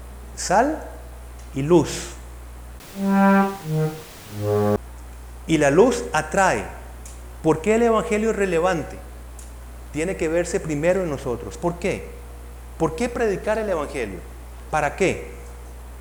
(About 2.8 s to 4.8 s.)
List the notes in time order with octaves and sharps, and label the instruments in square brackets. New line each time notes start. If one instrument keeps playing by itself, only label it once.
[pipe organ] G3
D#3
G#2